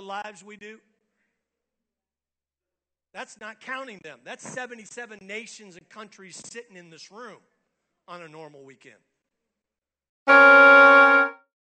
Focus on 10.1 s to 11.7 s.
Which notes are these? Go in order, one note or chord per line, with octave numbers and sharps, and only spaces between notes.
C4 C#4 A#4 C#5